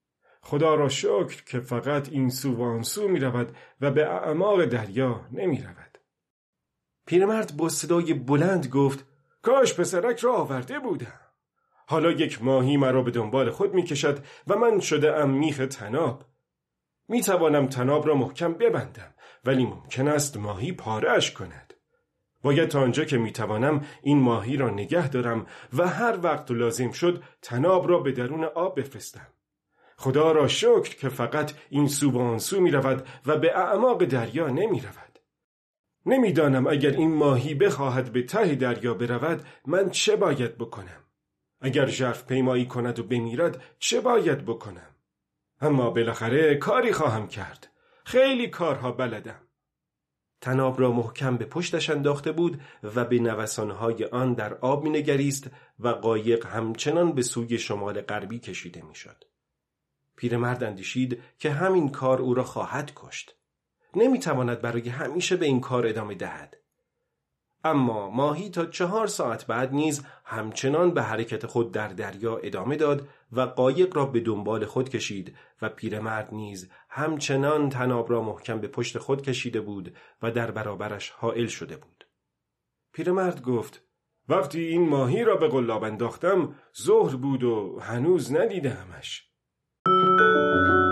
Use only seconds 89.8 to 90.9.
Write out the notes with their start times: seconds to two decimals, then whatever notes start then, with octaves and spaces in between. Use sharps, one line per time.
89.86 F#3 E6
90.03 F#3 E6
90.18 A4 F#6
90.35 D4
90.52 F#2
90.69 F#4